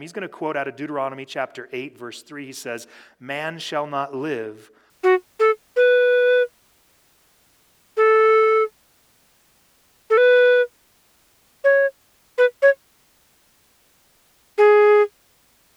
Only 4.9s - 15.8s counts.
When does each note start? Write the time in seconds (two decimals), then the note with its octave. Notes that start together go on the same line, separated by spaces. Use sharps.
5.03 F#4
5.40 A4
5.76 B4
7.97 A4
10.10 A4
10.17 B4
11.64 C#5
12.38 B4
12.62 C#5
14.58 G#4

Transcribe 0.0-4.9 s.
He's going to quote out of Deuteronomy chapter 8, verse 3. He says, Man shall not live